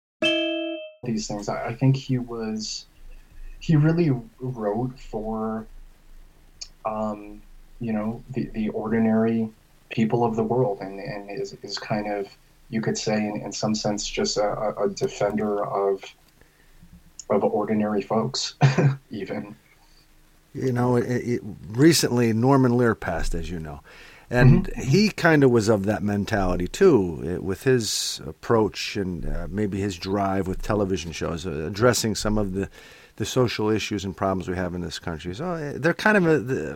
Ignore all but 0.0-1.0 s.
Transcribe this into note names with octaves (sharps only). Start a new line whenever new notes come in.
E4 D#5 E7 G7